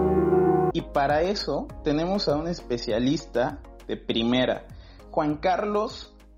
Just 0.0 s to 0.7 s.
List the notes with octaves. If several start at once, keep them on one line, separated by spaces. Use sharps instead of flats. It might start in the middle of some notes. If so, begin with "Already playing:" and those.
Already playing: D#2 D#3 F#3
F4
F#4
F4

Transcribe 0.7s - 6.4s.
y para eso tenemos a un especialista de primera, Juan Carlos